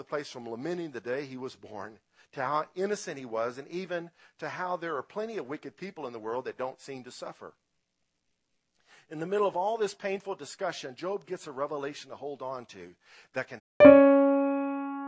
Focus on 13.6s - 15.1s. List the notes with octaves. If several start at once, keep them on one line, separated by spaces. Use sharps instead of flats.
D5
C#4 C#5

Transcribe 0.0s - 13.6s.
place from lamenting the day he was born to how innocent he was, and even to how there are plenty of wicked people in the world that don't seem to suffer. In the middle of all this painful discussion, Job gets a revelation to hold on to that can